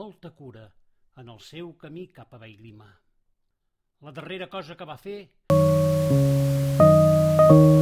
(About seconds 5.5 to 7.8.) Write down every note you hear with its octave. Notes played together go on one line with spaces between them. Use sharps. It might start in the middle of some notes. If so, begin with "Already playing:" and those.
Already playing: F#2 D#3 C#5
C#2 C#3
F#2 D#3 D#5
D#5
D#2 D#3 C#5